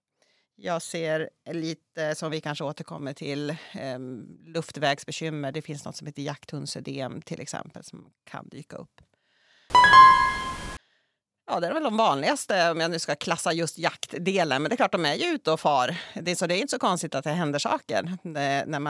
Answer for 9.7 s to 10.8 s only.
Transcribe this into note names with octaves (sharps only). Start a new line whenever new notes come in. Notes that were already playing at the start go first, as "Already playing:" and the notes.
B5
G#6
C6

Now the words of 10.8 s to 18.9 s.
Ja, det är väl de vanligaste om jag nu ska klassa just jaktdelen. Men det är klart, de är ju ute och far. Det, är- så det är inte så konstigt att det händer saker eh, när man